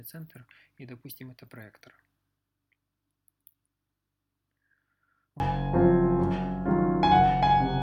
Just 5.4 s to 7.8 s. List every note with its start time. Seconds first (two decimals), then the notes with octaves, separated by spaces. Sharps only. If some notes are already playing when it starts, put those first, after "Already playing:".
Already playing: F#1 G#5
5.73 F#2 F3 C4 F4
6.19 F#2
6.66 D#3 F#3 C#4 F4
7.03 G#5
7.12 F#1 F#5
7.43 G#5
7.60 C3